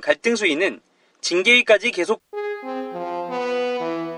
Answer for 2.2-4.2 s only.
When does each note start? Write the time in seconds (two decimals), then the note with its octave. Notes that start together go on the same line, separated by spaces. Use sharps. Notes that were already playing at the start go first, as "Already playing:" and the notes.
2.33 G#4
2.63 C4
2.93 F3
3.29 B3
3.81 E3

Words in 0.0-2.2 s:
갈등 수위는 징계위까지 계속